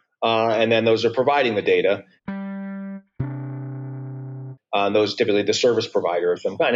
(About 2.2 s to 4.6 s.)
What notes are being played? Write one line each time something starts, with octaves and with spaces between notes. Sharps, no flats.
G3
C3 D4